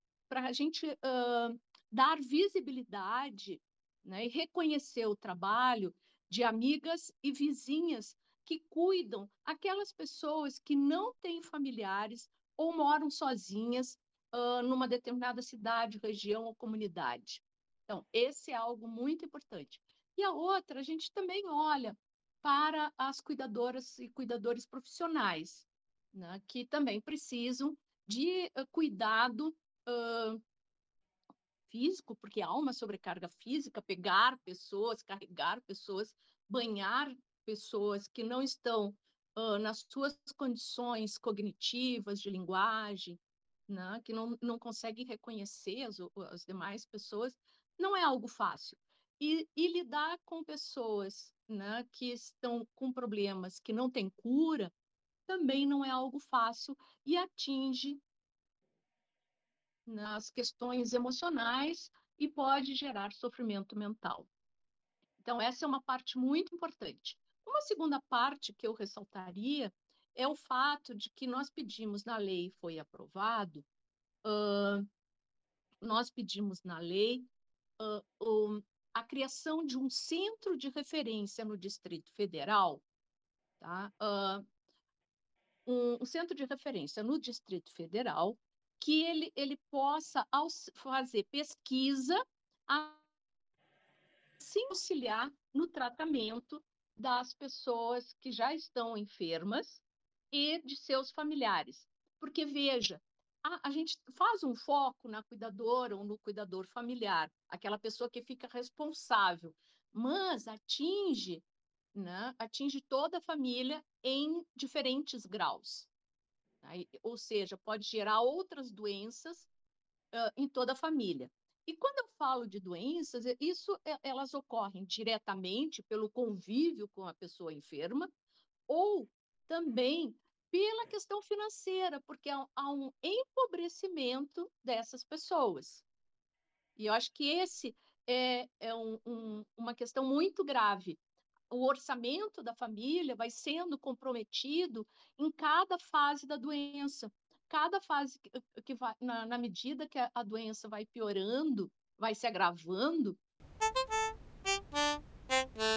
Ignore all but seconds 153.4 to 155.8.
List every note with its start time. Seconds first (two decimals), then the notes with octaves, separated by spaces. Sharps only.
153.61 A4
153.76 C5
153.90 A4
154.46 G4
154.75 D4
155.31 C4
155.58 A3